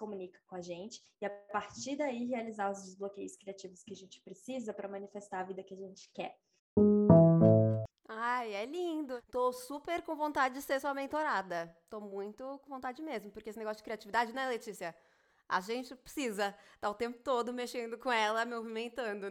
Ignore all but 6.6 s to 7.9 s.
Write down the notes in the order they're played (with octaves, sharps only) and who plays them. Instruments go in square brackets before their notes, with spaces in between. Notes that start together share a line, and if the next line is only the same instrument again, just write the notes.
[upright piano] G#3
E3
A2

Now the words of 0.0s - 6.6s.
comunica com a gente e a partir daí realizar os desbloqueios criativos que a gente precisa para manifestar a vida que a gente quer.